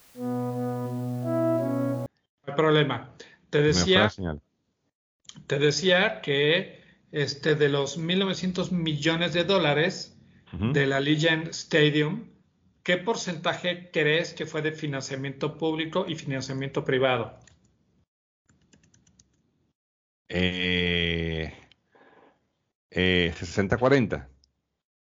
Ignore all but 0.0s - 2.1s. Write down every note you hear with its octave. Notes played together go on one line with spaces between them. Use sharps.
B2 B3
B3
B2
E4
B2 C#4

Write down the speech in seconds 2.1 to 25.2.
No hay problema. Te decía, te decía que este, de los 1.900 millones de dólares de la Legion Stadium, ¿qué porcentaje crees que fue de financiamiento público y financiamiento privado? Eh, eh, 60-40.